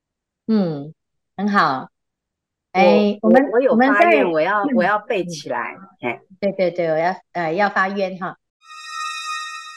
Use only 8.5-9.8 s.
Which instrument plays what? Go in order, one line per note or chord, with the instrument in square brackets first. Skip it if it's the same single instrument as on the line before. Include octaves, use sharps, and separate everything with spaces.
[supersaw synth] D#6 E6 A#6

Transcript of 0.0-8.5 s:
嗯，很好。哎，我们我有发愿，我要嗯、我要背起来。哎，对对对，我要呃要发愿哈。